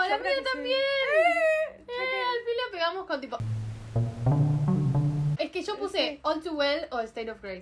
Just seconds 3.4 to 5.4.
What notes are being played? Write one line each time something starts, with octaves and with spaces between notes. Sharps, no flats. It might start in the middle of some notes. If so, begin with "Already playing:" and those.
Already playing: A2
A#2
C3
D3
F#3
D3
C3
D3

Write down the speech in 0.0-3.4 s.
Yo la mía que sí. también. Eh, Eh, al fin la pegamos con tipo.